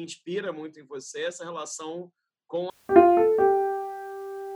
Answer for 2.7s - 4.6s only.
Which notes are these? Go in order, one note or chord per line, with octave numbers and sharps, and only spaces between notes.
G4
F4
A4
G4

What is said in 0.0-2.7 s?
inspira muito em você é essa relação com